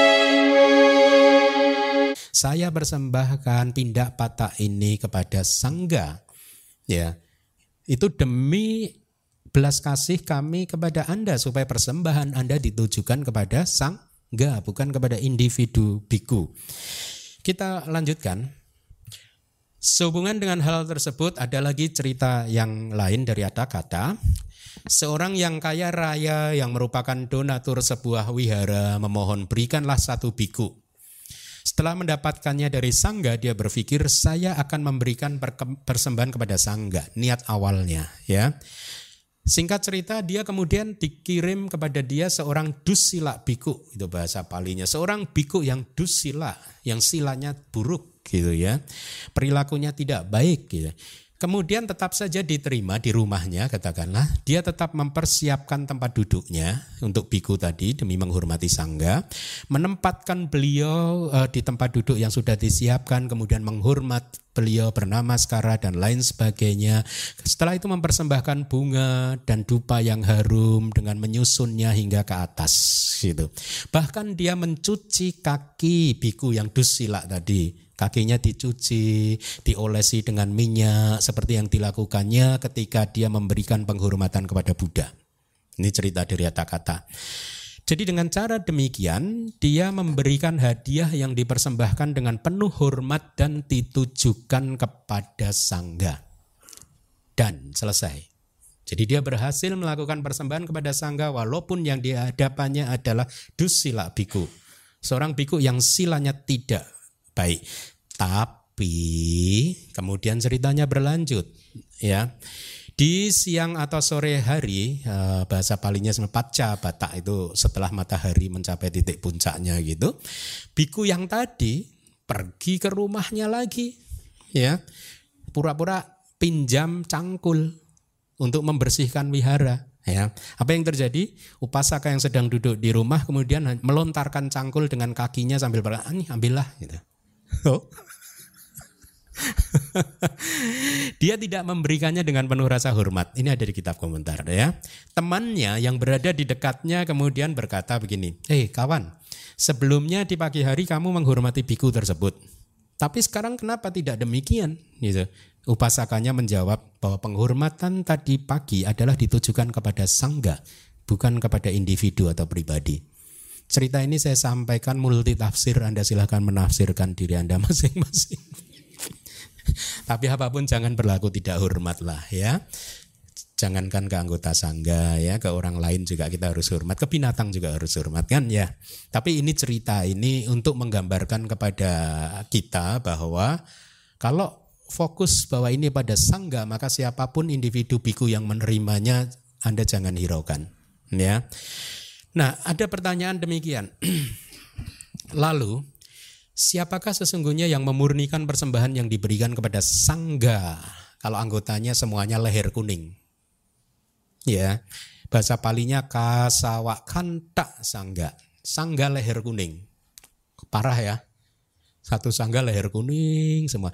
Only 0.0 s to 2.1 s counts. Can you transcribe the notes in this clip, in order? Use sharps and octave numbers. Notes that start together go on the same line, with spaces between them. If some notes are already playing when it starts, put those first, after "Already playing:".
Already playing: C#4 G#4 E5
C#5